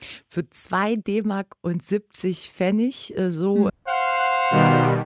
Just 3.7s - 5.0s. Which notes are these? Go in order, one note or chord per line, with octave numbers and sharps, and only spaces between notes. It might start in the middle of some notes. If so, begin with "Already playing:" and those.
C5 F5 F#5
B2 D#3 G3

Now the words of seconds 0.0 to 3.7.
Für 2 D-Mark und 70 Pfennig, äh, so mhm.